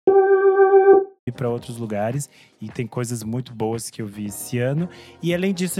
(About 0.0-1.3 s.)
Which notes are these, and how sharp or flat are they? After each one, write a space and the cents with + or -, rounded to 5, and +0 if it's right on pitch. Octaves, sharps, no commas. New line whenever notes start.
G4 -15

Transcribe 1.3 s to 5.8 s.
ir para outros lugares e tem coisas muito boas que eu vi esse ano. E além disso,